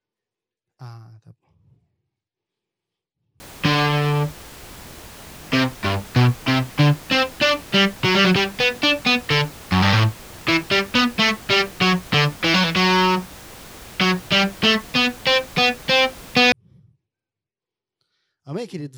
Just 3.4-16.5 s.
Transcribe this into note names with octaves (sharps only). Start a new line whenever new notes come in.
D3
C3
G2
B2
C3
D3
C4
D4
G3
F#3
G3
F#3
G3
B3
D4
B3
D3
F#2
G2
A2
E3
G3
B3
A3
G3
F#3
D3
E3
F#3
E3
F#3
F#3
G3
A3
B3
C4
B3
C4
B3